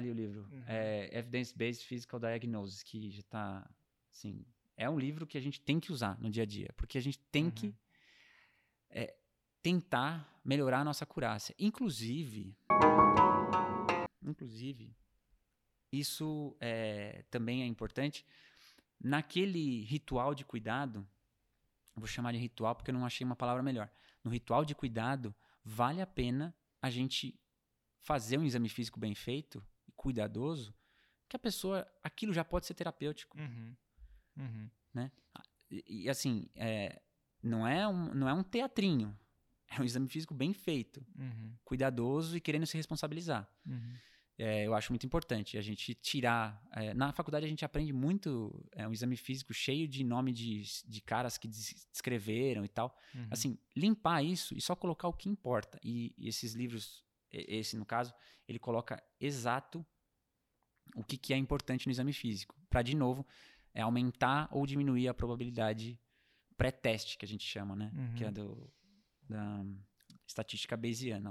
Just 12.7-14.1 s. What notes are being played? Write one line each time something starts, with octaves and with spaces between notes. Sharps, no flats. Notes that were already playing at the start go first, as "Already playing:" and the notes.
Already playing: G#3 G#5 C#6
D#3 B5
C#6
F#3 B5
F#3
F3